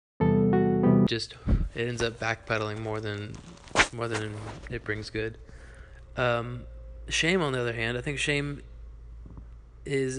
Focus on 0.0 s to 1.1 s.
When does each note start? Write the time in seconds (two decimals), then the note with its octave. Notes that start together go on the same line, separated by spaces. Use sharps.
0.20 E2 C3 E3 G3 B3 A4
0.53 F#4
0.84 C3 E3 G3 B3 G4